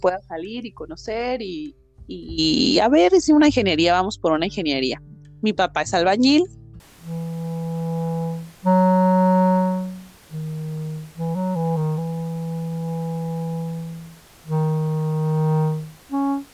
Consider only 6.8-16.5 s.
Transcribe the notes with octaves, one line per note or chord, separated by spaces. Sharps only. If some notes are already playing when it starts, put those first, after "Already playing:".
E3
F#3
D#3
E3
F#3
E3
D#3
E3
D#3
C#4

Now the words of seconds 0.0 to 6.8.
pueda salir y conocer y, y a ver si una ingeniería, vamos por una ingeniería. Mi papá es albañil,